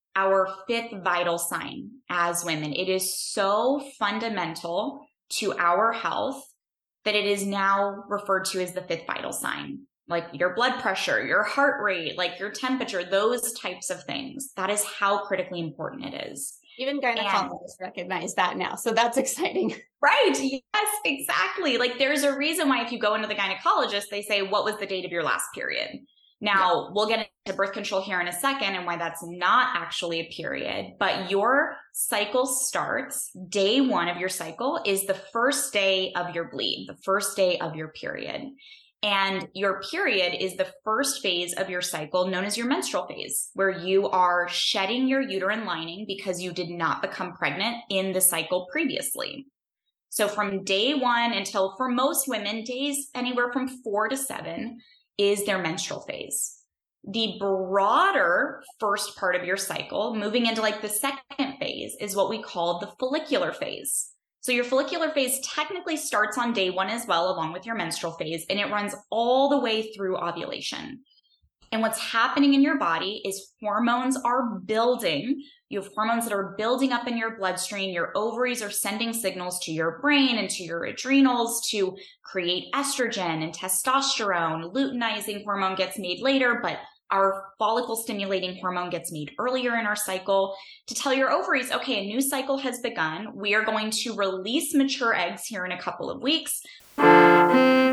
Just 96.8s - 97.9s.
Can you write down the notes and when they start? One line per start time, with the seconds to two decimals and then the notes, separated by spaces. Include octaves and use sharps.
96.99 D3 F3
97.50 C4